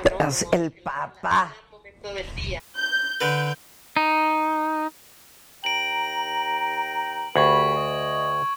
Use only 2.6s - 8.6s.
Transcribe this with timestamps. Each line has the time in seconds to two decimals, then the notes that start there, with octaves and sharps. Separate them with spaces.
2.78 G6
3.21 D3 B4 G6
3.97 D#4
5.64 D#2 G5 A#5 D7 F#7
7.36 D2 G4 A#4 B5 C#6 G#6 F#7
7.76 D#5